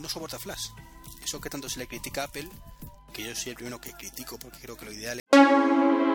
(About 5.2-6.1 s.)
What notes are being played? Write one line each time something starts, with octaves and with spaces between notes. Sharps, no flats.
C4 C#4 E4 G#4 C5